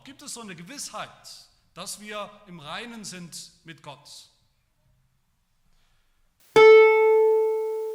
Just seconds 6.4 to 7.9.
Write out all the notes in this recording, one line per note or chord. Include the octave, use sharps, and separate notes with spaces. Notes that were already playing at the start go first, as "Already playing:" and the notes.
A4